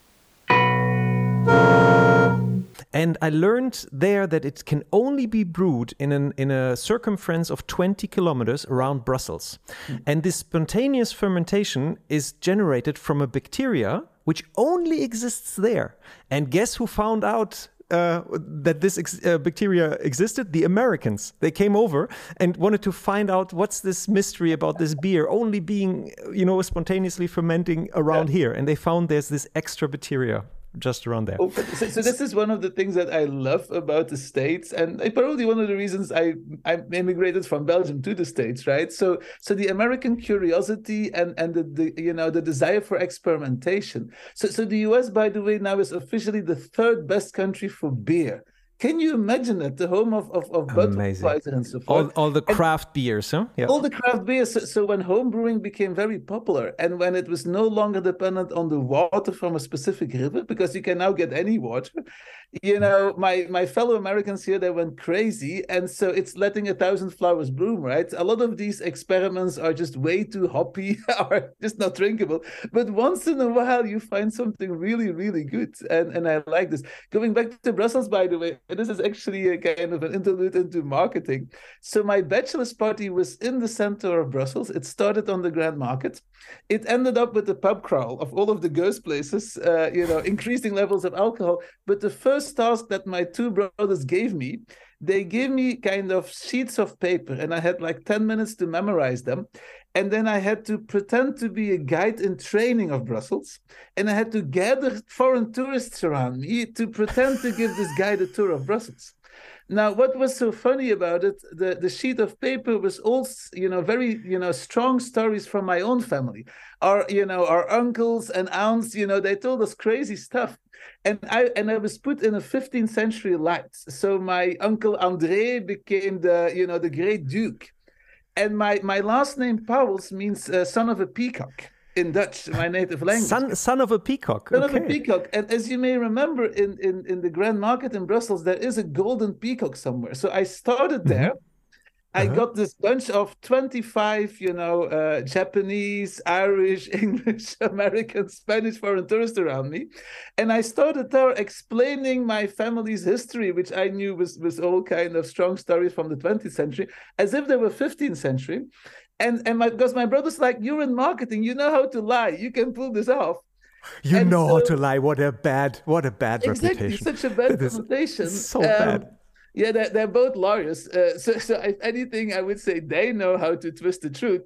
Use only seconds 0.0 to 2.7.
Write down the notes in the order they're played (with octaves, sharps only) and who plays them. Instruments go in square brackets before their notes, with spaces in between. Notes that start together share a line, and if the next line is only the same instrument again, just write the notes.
[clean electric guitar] B1 F#4 B4
[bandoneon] F2 C#3 A#4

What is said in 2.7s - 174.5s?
and I learned there that it can only be brewed in an in a circumference of 20 kilometers around Brussels, mm. and this spontaneous fermentation is generated from a bacteria which only exists there. And guess who found out uh, that this ex uh, bacteria existed, the Americans they came over and wanted to find out what's this mystery about this beer only being, you know, spontaneously fermenting around yeah. here, and they found there's this extra bacteria just around there. Oh, so, so, this is one of the things that I love about the states, and probably one of the reasons I I immigrated from Belgium to the states, right? So so the American curiosity and and the, the you know the desire for experimentation. So so the U.S. by the way now is officially the third best country for beer Can you imagine it? The home of, of, of Budweiser and so forth. All, all the craft and beers, huh? Yeah. All the craft beers. So, so, when home brewing became very popular and when it was no longer dependent on the water from a specific river, because you can now get any water, you mm. know, my, my fellow Americans here, they went crazy. And so it's letting a thousand flowers bloom, right? A lot of these experiments are just way too hoppy or just not drinkable. But once in a while, you find something really, really good. And, and I like this. Going back to Brussels, by the way, this is actually a kind of an interlude into marketing. So my bachelor's party was in the center of Brussels. It started on the Grand Market. It ended up with the pub crawl of all of the girls' places, uh, you know, increasing levels of alcohol. But the first task that my two brothers gave me they gave me kind of sheets of paper and i had like 10 minutes to memorize them. And then i had to pretend to be a guide in training of brussels. And i had to gather foreign tourists around me to pretend to give this guide a tour of brussels now, what was so funny about it, the, the sheet of paper was all, you know, very, you know, strong stories from my own family. Our, you know, our uncles and aunts, you know, they told us crazy stuff. And I and I was put in a 15th century light. So my uncle André became the, you know, the great duke. And my, my last name, Pauwels, means uh, son of a peacock in Dutch, my native language. Son, son of a peacock. Son okay. of a peacock. And as you may remember, in, in, in the Grand Market in Brussels, there is a golden peacock somewhere. So I started mm-hmm. there. I uh-huh. got this bunch of 25, you know, uh, Japanese, Irish, English, American, Spanish foreign tourists around me. And I started there explaining my family's history, which I knew was, was all kind of strong stories from the 20th century, as if they were 15th century and and my because my brother's like you're in marketing. You know how to lie. You can pull this off. You and know so, how to lie. What a bad what a bad exactly, reputation. such a bad reputation. so um, bad yeah they're, they're both lawyers. Uh, so, so if anything i would say they know how to twist the truth